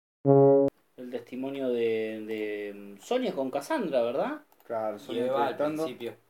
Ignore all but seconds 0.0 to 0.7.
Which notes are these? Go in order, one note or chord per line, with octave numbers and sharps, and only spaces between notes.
C#3